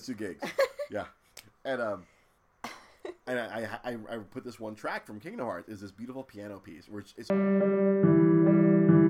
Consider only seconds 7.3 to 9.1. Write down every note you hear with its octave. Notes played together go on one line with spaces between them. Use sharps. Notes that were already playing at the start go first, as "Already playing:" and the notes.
Already playing: G3
G3
E3
G3
E3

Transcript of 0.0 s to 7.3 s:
two gigs. yeah, and um, and I, I I I put this one track from Kingdom Hearts is this beautiful piano piece where it's, it's